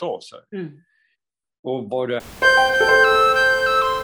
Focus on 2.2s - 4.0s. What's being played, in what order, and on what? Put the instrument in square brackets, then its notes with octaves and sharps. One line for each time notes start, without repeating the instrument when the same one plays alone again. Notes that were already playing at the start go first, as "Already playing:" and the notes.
[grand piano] C5 [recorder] G6
[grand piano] G5
[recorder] G6
[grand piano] A4
C5
[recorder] E6
G6
E6
C6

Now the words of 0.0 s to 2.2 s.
av sig. Mm. Och var det